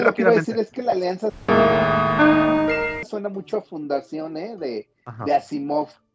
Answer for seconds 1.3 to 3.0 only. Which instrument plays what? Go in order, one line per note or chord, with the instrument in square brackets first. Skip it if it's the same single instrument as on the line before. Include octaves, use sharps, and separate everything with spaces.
[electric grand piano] D#2 A2 [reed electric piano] G#3 A#3 E5
[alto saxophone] D#4
[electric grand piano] A#4 C7 E7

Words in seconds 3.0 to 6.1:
suena mucho a fundación, ¿eh? De, de Asimov.